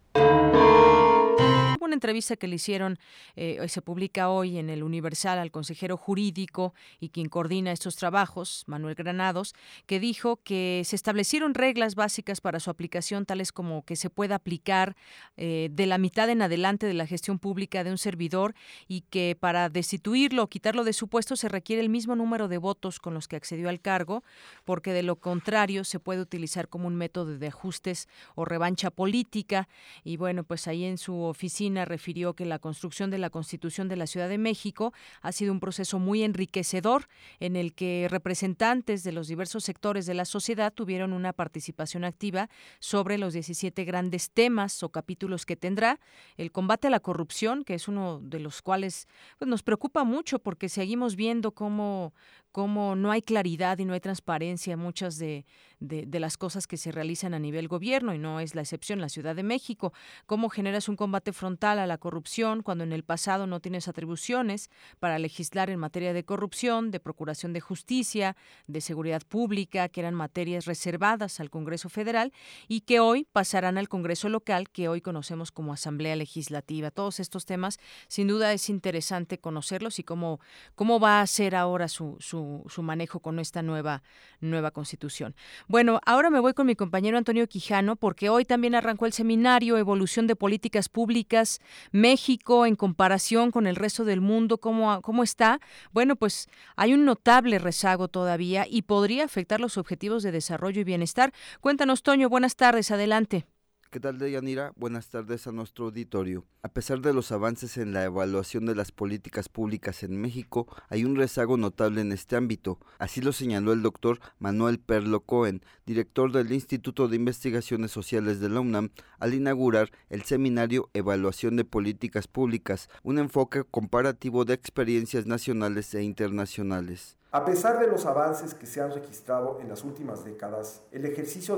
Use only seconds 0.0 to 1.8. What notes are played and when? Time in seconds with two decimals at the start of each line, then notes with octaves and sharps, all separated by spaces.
0.15 D#2 D3 D#4 A4 F5 B5
0.53 A3 A#3 C#4 A4 A#4 B5
1.38 E2 C3 C4 B5